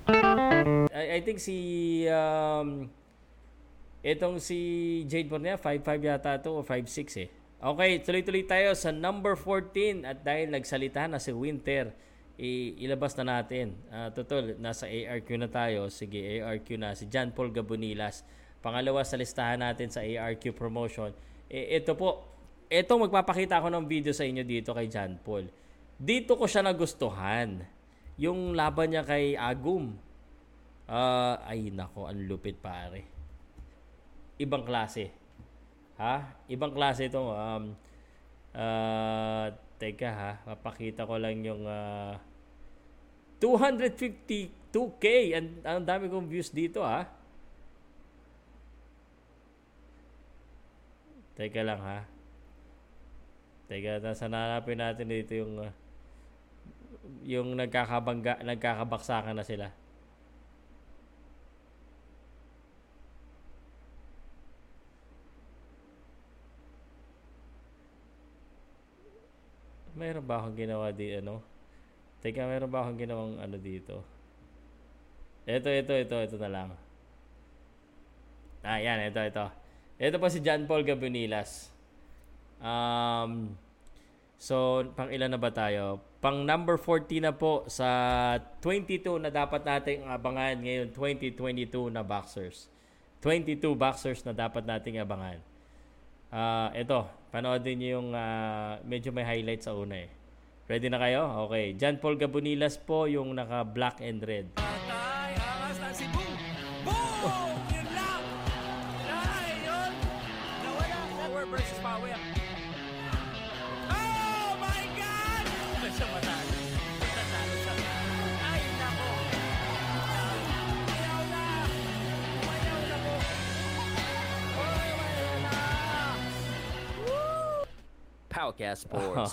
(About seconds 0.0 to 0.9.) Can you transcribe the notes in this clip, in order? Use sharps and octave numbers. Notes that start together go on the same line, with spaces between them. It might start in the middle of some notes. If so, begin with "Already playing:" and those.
A3 A4
A3 G4
C4
D3 E4
D3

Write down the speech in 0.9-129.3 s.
I, I think si um itong si Jade Bornea 5'5 yata to o 5'6 eh. Okay, tuloy-tuloy tayo sa number 14 at dahil nagsalita na si Winter, ilabas na natin. Uh, totoo, nasa ARQ na tayo. Sige, ARQ na. Si John Paul Gabonilas. Pangalawa sa listahan natin sa ARQ promotion. E, ito po, ito magpapakita ako ng video sa inyo dito kay John Paul. Dito ko siya nagustuhan. Yung laban niya kay Agum. Uh, ay nako, ang lupit pare. Ibang klase. Ha? Ibang klase ito. Um, uh, teka ha, papakita ko lang yung uh, 252k. Ang, ang dami kong views dito ha. Teka lang ha. Teka, nasa nanapin natin dito yung uh, yung nagkakabangga, nagkakabaksakan na sila. Mayroon ba akong ginawa di ano? Teka, mayroon ba akong ginawang ano dito? Ito, ito, ito, ito na lang. Ah, yan, ito, ito. Ito po si John Paul Gabunilas. Um, so, pang ilan na ba tayo? Pang number 40 na po sa 22 na dapat nating abangan ngayon, 2022 na boxers. 22 boxers na dapat nating abangan. Ah, uh, ito, panoodin niyo yung uh, medyo may highlights sa una eh. Ready na kayo? Okay. John Paul Gabunilas po yung naka black and red. Powercast Sports.